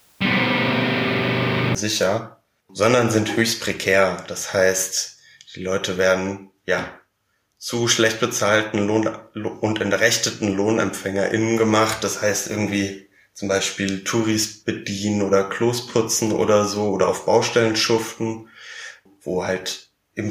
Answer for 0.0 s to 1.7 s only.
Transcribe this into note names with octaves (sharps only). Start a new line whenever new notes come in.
B2 G3